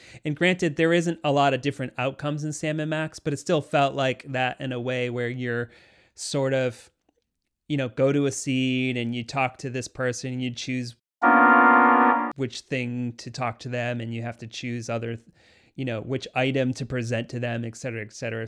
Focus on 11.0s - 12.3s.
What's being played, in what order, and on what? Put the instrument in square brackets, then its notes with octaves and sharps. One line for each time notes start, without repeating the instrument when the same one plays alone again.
[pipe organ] A#3 B3 C#4 D4 F4 A#4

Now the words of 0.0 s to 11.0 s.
And granted, there isn't a lot of different outcomes in Sam and Max, but it still felt like that in a way where you're sort of you know, go to a scene and you talk to this person and you choose